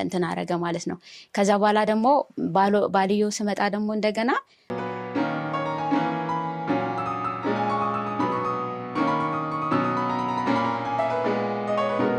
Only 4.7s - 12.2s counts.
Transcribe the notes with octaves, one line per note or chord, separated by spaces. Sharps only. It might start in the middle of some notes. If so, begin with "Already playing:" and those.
Already playing: A#2 F#3 B3
B4
D#3 A#3 C#4
C#5
A#5
G#5
E3 A#3 C#4
B5
A#2 F#3 C#4
E6
D#6
E6
A#2 G#3 C#4 A#5
G#5
C#6
D#6
E6
D#6
B2 F#3 B3 B5
C#6
D#6
D#3 A#3 C#4 C#6
B5
C#6
D#6
C#6
D#6
B2 F#3 C#4 E6
D#6
B5
A#5
B5
A#5
B5
A#2 A#3 C#4 A#5
B5
A#5
G#5
E5
B4
A#2 G#3 B3
D#5
C#5
B4
B2 G#3 B3 A#4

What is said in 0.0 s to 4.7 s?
እንትን አረገ ማለት ነው። ከዛ በኋላ ደግሞ ባልየው ስመጣ ደግሞ እንደገና